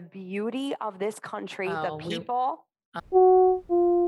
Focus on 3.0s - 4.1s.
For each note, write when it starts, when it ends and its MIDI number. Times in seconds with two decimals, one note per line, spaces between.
3.13 3.54 66
3.70 4.05 65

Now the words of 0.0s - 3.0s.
beauty of this country, oh, the people. We,